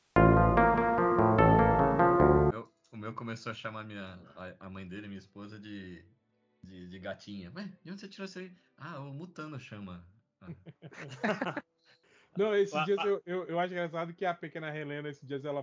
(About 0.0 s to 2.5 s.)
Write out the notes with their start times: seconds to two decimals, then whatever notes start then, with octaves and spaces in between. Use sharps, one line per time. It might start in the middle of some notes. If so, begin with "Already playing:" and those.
0.16 A1 F4
0.37 F3
0.57 A#3
0.78 A#3
0.98 F3
1.19 A2
1.39 A1 A4
1.59 A#3
1.79 C#3
1.99 F3
2.20 D2